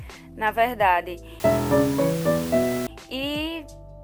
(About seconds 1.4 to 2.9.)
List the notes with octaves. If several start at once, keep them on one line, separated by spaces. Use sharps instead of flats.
E1 E5
C#3 D5
E3 C#5
E2 D5
B2 E5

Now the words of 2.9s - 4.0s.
E